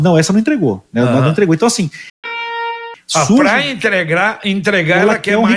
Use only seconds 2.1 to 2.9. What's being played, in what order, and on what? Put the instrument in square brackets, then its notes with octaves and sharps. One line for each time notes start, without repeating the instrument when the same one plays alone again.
[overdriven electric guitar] A#4